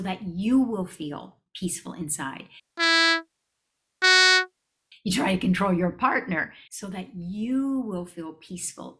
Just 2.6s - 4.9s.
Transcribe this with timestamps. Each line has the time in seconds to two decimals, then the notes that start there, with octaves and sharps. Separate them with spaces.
2.79 E4
4.03 F#4